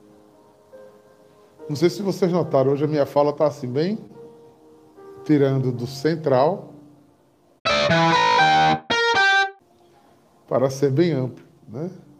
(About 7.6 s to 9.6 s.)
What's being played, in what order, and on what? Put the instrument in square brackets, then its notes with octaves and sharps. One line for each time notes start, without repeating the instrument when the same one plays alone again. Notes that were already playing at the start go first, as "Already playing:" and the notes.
[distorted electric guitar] D5 E5
E3
B4 A#5
D#2 G5
A#4
G4 G5